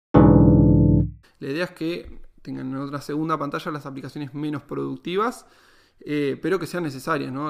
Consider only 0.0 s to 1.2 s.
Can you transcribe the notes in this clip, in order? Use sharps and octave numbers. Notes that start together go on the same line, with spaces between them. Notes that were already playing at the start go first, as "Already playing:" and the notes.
B1 G#2 C#3 E3 D4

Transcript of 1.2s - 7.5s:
La idea es que tengan en otra segunda pantalla las aplicaciones menos productivas, eh, pero que sean necesarias, ¿no?